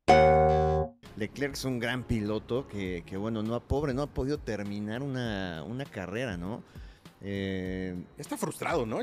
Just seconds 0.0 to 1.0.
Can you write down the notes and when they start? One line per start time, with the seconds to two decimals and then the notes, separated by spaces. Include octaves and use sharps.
0.08 D#2 F#5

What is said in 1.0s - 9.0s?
Leclerc es un gran piloto que, que, bueno, no ha, pobre, no ha podido terminar una, una carrera, ¿no? Eh, Está frustrado, ¿no?